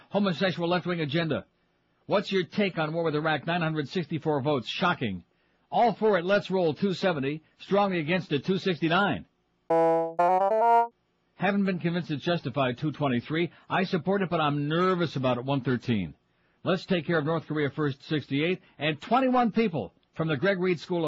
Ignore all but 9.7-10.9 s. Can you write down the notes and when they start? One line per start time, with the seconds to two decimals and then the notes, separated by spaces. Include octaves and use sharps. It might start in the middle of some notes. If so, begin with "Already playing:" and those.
Already playing: E3
10.19 F3
10.29 F#3
10.40 G3
10.50 A3
10.61 A#3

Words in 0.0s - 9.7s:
homosexual left-wing agenda. What's your take on War with Iraq? 964 votes. Shocking. All for it. Let's roll 270. Strongly against it 269.